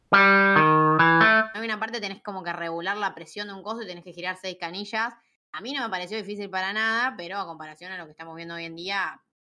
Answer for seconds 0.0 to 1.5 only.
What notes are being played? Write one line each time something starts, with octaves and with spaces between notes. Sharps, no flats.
G3
D#3
E3
A3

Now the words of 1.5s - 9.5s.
Hay una parte tenés como que regular la presión de un coso y tenés que girar seis canillas. A mí no me pareció difícil para nada, pero a comparación a lo que estamos viendo hoy en día,